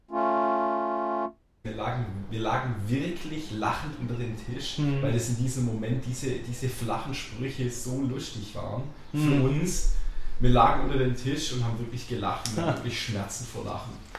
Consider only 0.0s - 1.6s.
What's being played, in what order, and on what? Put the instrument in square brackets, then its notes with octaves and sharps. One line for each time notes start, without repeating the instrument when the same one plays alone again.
[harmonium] A3 C#4 F4